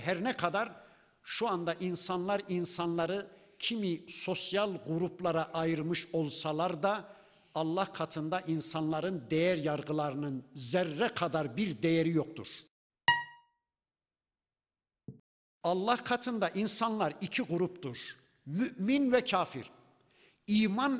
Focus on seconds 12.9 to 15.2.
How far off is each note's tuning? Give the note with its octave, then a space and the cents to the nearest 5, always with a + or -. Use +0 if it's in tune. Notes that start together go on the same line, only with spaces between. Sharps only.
A#5 +35